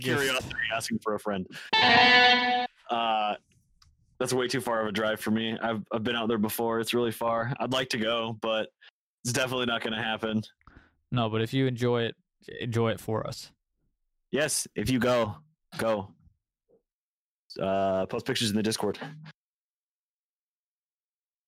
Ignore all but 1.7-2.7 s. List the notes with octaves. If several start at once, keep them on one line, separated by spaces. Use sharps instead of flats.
A4
B3
A#3
B3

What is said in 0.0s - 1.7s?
curiosity, asking for a friend.